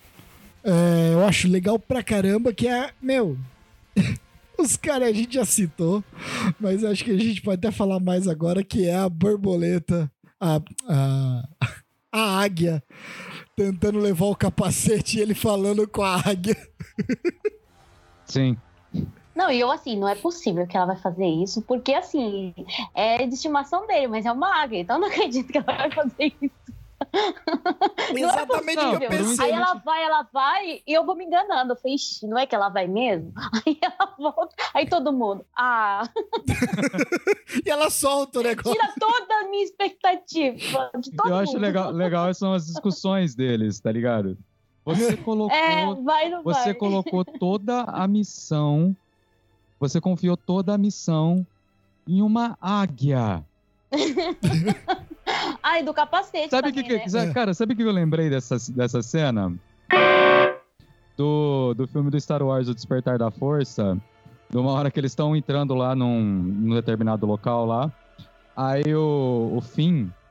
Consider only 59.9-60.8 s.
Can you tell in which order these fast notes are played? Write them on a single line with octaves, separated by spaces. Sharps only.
F#4 D5 C5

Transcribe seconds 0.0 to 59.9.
É, eu acho legal pra caramba que é, meu, os caras a gente já citou, mas acho que a gente pode até falar mais agora que é a borboleta, a, a, a águia tentando levar o capacete e ele falando com a águia. Sim. Não, e eu assim, não é possível que ela vai fazer isso, porque assim, é de estimação dele, mas é uma águia, então eu não acredito que ela vai fazer isso. Exatamente o que eu pensei. Aí ela vai, ela vai, e eu vou me enganando. Eu falei, ixi, não é que ela vai mesmo? Aí ela volta, aí todo mundo, ah, E ela solta o negócio. tira toda a minha expectativa de todo eu acho mundo. legal, legal são as discussões deles, tá ligado? Você colocou, É, vai, não você vai. colocou toda a missão, você confiou toda a missão em uma águia. E do capacete Sabe também, que, né? que- sabe- cara, sabe o que eu lembrei dessa, dessa cena?